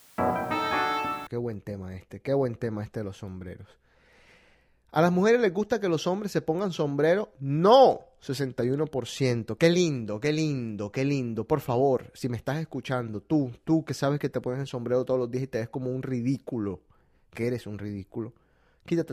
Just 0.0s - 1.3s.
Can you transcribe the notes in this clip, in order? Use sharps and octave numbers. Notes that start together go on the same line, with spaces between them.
F#2 B2 E4
G5
D#4 A4
D4 F#4 G#5